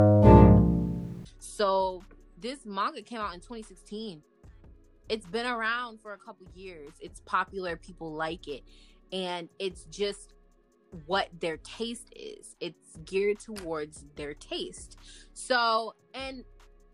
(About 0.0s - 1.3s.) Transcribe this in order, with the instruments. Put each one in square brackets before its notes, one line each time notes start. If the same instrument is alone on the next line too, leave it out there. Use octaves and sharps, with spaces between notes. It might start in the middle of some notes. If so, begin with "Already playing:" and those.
Already playing: [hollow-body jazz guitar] G#2
[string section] C2 A#2 F3 G#3 D4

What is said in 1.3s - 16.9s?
So this manga came out in 2016 it's been around for a couple years. It's popular people like it. And it's just what their taste is. It's geared towards their taste. So, and